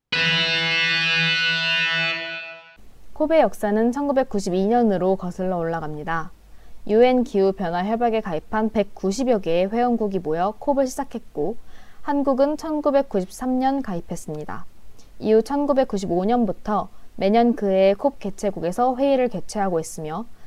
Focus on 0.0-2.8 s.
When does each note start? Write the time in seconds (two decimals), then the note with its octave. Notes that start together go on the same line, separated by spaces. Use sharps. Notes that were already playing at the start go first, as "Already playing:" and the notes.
0.14 B4 E5